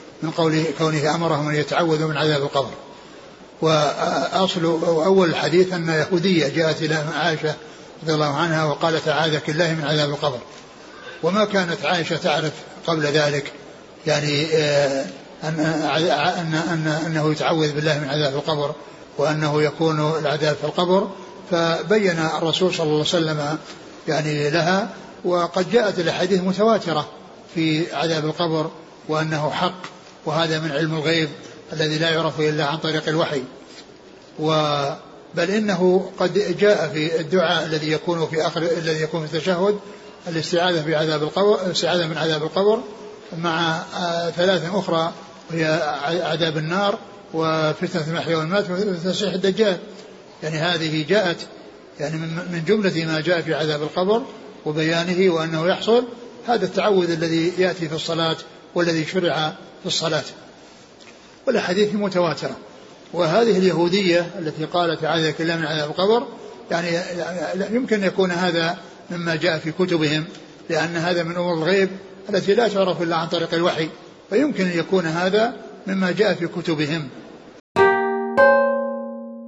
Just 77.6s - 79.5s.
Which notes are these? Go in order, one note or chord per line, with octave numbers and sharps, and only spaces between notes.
A#3 G4
C5 C#5 G#5